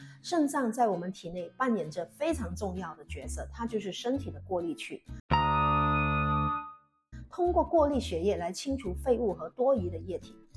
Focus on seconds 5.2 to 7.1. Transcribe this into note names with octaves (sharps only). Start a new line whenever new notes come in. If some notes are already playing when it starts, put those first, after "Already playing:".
D2 D4 A#5 D#6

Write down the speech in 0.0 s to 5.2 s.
肾脏在我们体内扮演着非常重要的角色，它就是身体的过滤器，